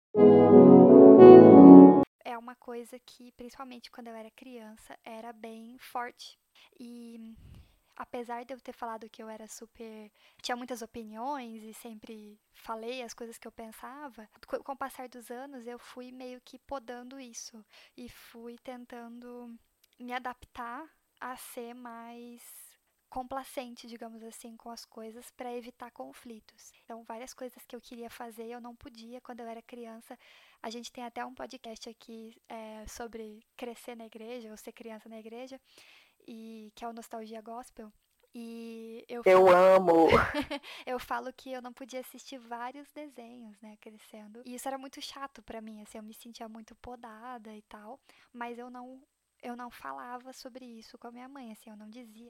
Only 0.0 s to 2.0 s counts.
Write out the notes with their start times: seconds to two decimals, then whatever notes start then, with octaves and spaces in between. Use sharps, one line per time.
0.16 G#2 E3 G#3 B3 G#4
0.50 C#3 F#3 B3
0.84 B2 A3 C#4
1.17 A2 E3 G#3 B3 F#4
1.51 F#2 D3 F#3 C#4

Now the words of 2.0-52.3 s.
é uma coisa que, principalmente quando eu era criança, era bem forte. E apesar de eu ter falado que eu era super. tinha muitas opiniões e sempre falei as coisas que eu pensava, co- com o passar dos anos eu fui meio que podando isso e fui tentando me adaptar a ser mais complacente, digamos assim, com as coisas para evitar conflitos. Então, várias coisas que eu queria fazer eu não podia quando eu era criança. A gente tem até um podcast aqui é, sobre crescer na igreja ou ser criança na igreja, e que é o Nostalgia Gospel. E eu Eu amo. eu falo que eu não podia assistir vários desenhos, né, crescendo. E isso era muito chato pra mim, assim, eu me sentia muito podada e tal, mas eu não eu não falava sobre isso com a minha mãe, assim, eu não dizia.